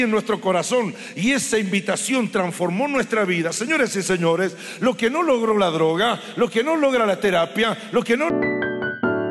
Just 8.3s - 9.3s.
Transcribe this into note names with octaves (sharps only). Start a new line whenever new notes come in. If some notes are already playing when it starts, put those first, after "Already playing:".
Already playing: B2 F#3 A3 D4
B6
G6
F#6
A2 F#3 A3 D4 F6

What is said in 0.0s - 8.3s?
en nuestro corazón y esa invitación transformó nuestra vida, señores y señores, lo que no logró la droga, lo que no logra la terapia, lo que no